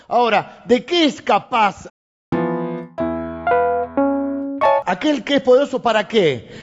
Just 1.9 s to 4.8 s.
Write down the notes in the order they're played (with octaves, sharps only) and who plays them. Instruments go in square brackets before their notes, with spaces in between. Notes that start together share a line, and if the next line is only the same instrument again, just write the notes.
[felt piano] E3 F3 B3
E2 E4
[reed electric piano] B4 F5
C#4
[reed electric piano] C#5 A5 C#6 [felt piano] D#5 E5 G#5